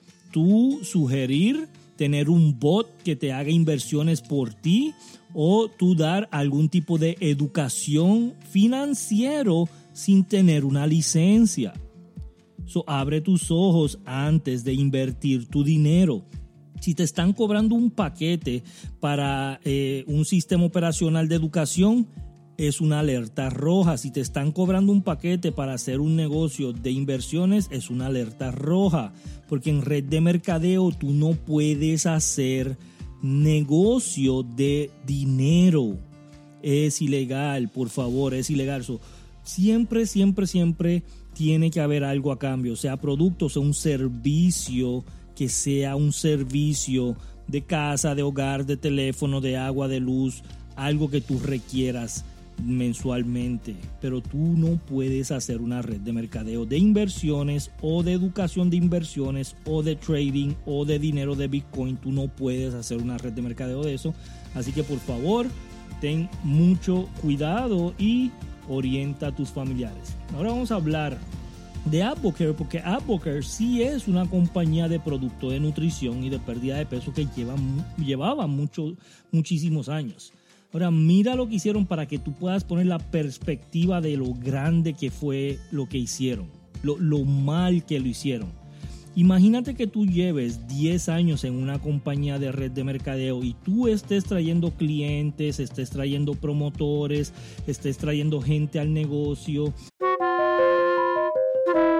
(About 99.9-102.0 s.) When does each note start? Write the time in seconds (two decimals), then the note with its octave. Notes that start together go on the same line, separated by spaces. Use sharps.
100.01 F#4 C5
100.20 F4 F#5
100.39 D#5
100.58 C5
100.78 C5
100.97 B5
101.16 D#5
101.35 C5
101.55 C5
101.66 F4
101.74 E4 D#5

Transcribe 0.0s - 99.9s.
tú sugerir tener un bot que te haga inversiones por ti o tú dar algún tipo de educación financiero sin tener una licencia. So, abre tus ojos antes de invertir tu dinero. Si te están cobrando un paquete para eh, un sistema operacional de educación, es una alerta roja. Si te están cobrando un paquete para hacer un negocio de inversiones, es una alerta roja. Porque en red de mercadeo tú no puedes hacer negocio de dinero. Es ilegal, por favor, es ilegal. siempre, siempre, siempre tiene que haber algo a cambio, sea producto, sea un servicio que sea un servicio de casa, de hogar, de teléfono, de agua, de luz, algo que tú requieras mensualmente, pero tú no puedes hacer una red de mercadeo de inversiones o de educación de inversiones o de trading o de dinero de Bitcoin, tú no puedes hacer una red de mercadeo de eso, así que por favor, ten mucho cuidado y orienta a tus familiares. Ahora vamos a hablar de Advocare, porque Advocare sí es una compañía de producto de nutrición y de pérdida de peso que lleva, llevaba muchísimos años. Ahora, mira lo que hicieron para que tú puedas poner la perspectiva de lo grande que fue lo que hicieron, lo, lo mal que lo hicieron. Imagínate que tú lleves 10 años en una compañía de red de mercadeo y tú estés trayendo clientes, estés trayendo promotores, estés trayendo gente al negocio,